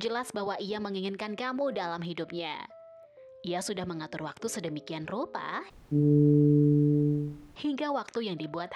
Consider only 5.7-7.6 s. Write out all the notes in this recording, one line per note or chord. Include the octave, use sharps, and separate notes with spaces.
D3